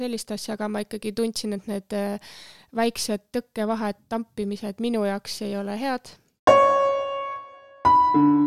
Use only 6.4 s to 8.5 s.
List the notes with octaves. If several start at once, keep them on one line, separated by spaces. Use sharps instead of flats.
C#5
B5
D3